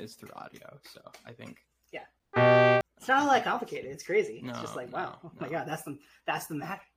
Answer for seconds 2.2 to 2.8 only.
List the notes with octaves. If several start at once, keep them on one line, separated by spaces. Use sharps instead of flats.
B2 G4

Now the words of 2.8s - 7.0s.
It's not all that complicated. It's crazy. No, it's just like, no, wow, oh my no. god, that's the that's the magic.